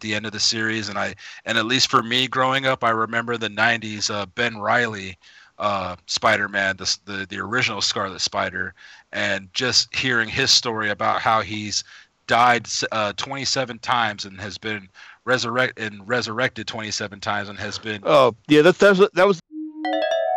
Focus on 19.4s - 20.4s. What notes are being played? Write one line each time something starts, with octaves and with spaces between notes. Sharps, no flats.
D#4
C#5 F#5
E5
D#5
E5
F#5